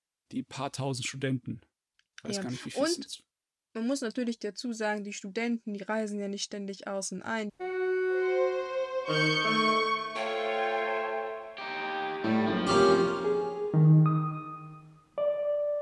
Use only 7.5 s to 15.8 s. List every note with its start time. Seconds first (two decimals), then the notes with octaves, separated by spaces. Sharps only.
7.60 F#4
8.13 C5
9.08 D#3 C#6 G6 C#7
9.44 A3 C#6
10.16 A3 F4 C5 C#5 G5
11.58 D#4 G4
12.24 A2 G3
12.47 F#1 F3
12.67 F1 A#3 C#4 G4
13.24 G#4
13.74 D#3
14.06 D#6
15.18 D5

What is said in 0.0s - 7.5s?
Die paar tausend Studenten. Weiß Ja. gar nicht, wie viel Und- sind's. Man muss natürlich dazu sagen, die Studenten, die reisen ja nicht ständig aus und ein,